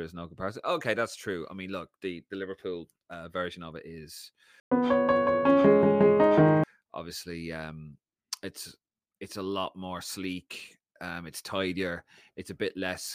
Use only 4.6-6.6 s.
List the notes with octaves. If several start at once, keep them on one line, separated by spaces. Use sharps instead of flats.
B3
C#5
C#5
C#5
C#4
G#3
G#3
G#3
D#4
D#3